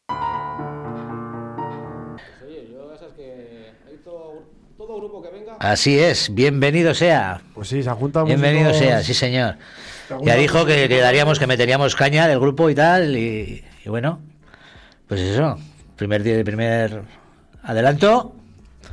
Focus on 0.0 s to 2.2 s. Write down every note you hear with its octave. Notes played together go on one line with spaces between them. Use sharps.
D2 B5
A#5
D2 B5
D3
A#2
A#2
A#2
D3 A#5
D#2